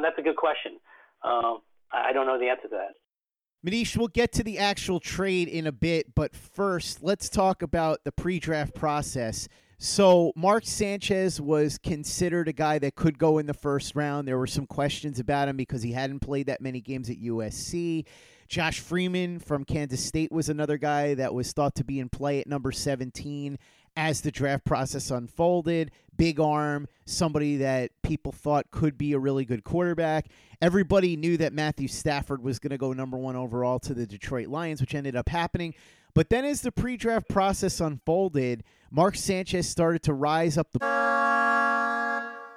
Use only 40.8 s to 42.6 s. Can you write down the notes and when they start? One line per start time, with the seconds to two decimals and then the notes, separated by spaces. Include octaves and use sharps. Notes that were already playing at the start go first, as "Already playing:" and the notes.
40.81 A#3 C#4 C#5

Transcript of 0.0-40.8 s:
That's a good question. Um, I don't know the answer to that. Manish, we'll get to the actual trade in a bit, but first, let's talk about the pre draft process. So Mark Sanchez was considered a guy that could go in the first round. There were some questions about him because he hadn't played that many games at USC. Josh Freeman from Kansas State was another guy that was thought to be in play at number 17 as the draft process unfolded. Big arm, somebody that people thought could be a really good quarterback. Everybody knew that Matthew Stafford was going to go number one overall to the Detroit Lions, which ended up happening. But then as the pre draft process unfolded, Mark Sanchez started to rise up the